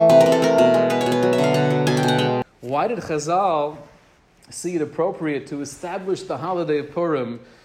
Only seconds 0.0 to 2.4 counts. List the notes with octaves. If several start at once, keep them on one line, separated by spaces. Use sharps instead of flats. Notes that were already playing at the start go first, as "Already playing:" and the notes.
Already playing: E3 A3
C3 B4
A#4
C3
A4
A3 A#4
B2
G#3
B3 B4
C#5
B2
B4
F#3
E5
D3
F5
D3 F#5
F#3
B2 G#5
G5
B2
F#5
G#3 G5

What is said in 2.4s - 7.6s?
Why did Chazal see it appropriate to establish the holiday of Purim